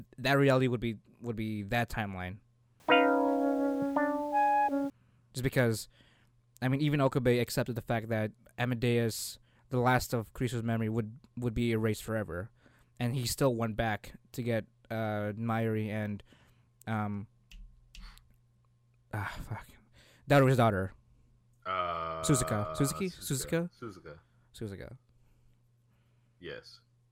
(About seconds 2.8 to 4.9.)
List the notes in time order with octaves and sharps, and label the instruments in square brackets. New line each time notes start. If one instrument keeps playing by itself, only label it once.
[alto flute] C#4 [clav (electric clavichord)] D#4 B4 F5
[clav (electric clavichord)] D4
[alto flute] G#5
C#4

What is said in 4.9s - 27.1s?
just because, I mean even Okabe accepted the fact that Amadeus, the last of Kurisu's memory, would would be erased forever, and he still went back to get uh Mayuri and um ah fuck Daru's daughter Uh, Suzuka. Suzuki? Suzuka. Suzuka. Suzuka. Yes.